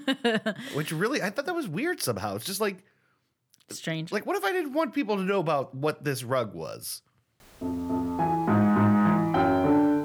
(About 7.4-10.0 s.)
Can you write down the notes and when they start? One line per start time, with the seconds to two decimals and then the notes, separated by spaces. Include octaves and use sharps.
7.61 F2
7.89 F2
8.19 E3 G#5
8.48 G#2
8.76 G#2
9.05 E3
9.34 F#2 G5
9.64 D3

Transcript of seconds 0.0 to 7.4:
which really I thought that was weird somehow. It's just like Strange. like, what if I didn't want people to know about what this rug was?